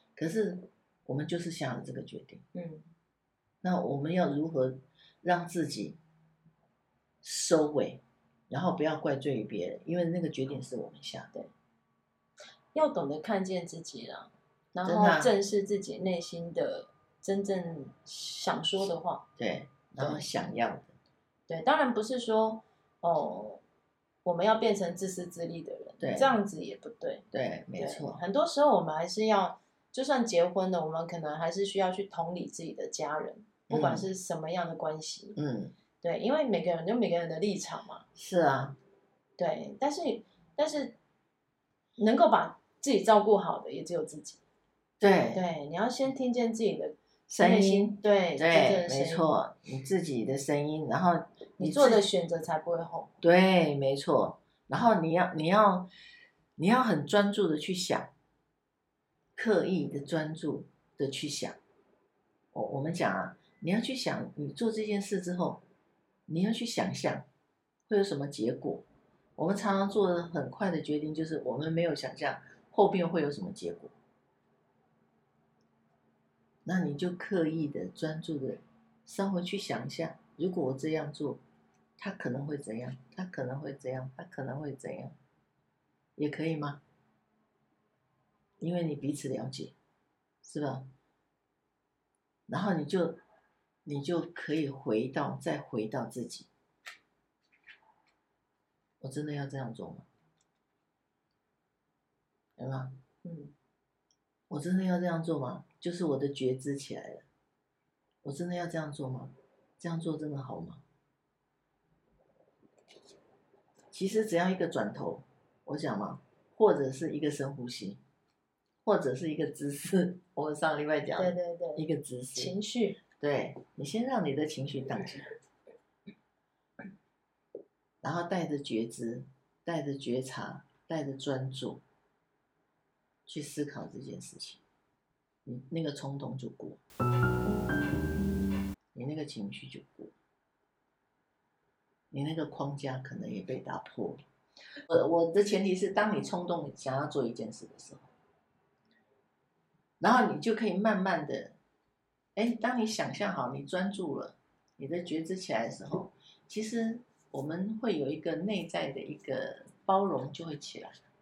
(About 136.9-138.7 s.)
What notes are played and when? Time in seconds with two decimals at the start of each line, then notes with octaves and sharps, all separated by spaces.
137.00 B2 E6
137.23 B1 F6
137.46 G#3
137.69 D3 G6
137.92 D#2
138.15 G3
138.38 G2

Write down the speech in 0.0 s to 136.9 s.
可是。我们就是下了这个决定，嗯，那我们要如何让自己收尾，然后不要怪罪于别人，因为那个决定是我们下的。要懂得看见自己了，然后正视自己内心的真正想说的话，对，然后想要的，对，当然不是说，哦，我们要变成自私自利的人，对，这样子也不对。对，没错。很多时候我们还是要，就算结婚了，我们可能还是需要去同理自己的家人，不管是什么样的关系。嗯，对，因为每个人有每个人的立场嘛。是啊，对，但是但是能够把自己照顾好的也只有自己。对对，你要先听见自己的。声音对对，没错，你自己的声音，然后你做的选择才不会后悔。对，没错。然后你要你要你要很专注的去想，刻意的专注的去想。我我们讲啊，你要去想，你做这件事之后，你要去想象会有什么结果。我们常常做的很快的决定，就是我们没有想象后边会有什么结果。那你就刻意的专注的，稍微去想一下，如果我这样做，他可能会怎样？他可能会怎样？他可能会怎样？也可以吗？因为你彼此了解，是吧？然后你就，你就可以回到，再回到自己。我真的要这样做吗？对吗？嗯。我真的要这样做吗？就是我的觉知起来了。我真的要这样做吗？这样做真的好吗？其实只要一个转头，我讲嘛，或者是一个深呼吸，或者是一个姿势。我们上礼拜讲，对对对，一个姿势，情绪，对，你先让你的情绪荡起来，然后带着觉知，带着觉察，带着专注。去思考这件事情，你那个冲动就过，